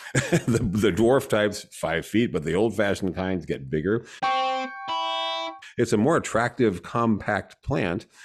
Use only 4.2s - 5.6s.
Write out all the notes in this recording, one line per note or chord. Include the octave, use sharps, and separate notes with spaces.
C4 G5 C#6
E4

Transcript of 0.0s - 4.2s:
the, the dwarf types, five feet, but the old fashioned kinds get bigger.